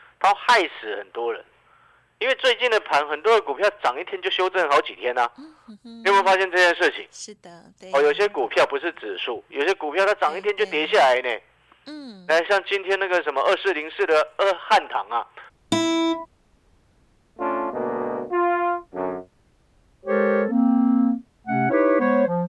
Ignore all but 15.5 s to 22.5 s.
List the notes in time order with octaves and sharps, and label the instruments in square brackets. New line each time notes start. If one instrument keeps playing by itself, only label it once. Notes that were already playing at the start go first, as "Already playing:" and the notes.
[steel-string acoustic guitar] E4
[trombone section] A3 C#4 D4 F4
D2 B2 G#3 A#3
F4
F#2 D3
[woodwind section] G#3 G4 A4 A#4 C5 C#5
A#3 C4
C3 A3 C#4 F#5
D#4 E4 G4 B4 C#5
G#3 B3 C5 C#5
F3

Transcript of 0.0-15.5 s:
他害死很多人。因为最近的盘，很多的股票涨一天就修正好几天呐、你有没有发现这件事情？是的，对。哦，有些股票不是指数，有些股票它涨一天就跌下来呢。嗯。来，像今天那个什么二四零四的二汉唐啊，